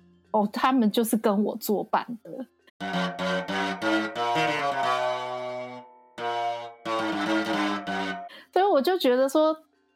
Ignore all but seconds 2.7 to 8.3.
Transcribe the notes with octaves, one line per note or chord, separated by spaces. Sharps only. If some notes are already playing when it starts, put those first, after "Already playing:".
F#2
F2
F2
F#2
G#2
A#2
D#3
D3
C#3
C3
B2
A#2
A2
G#2
G2
G#2
G#2
G2
F#2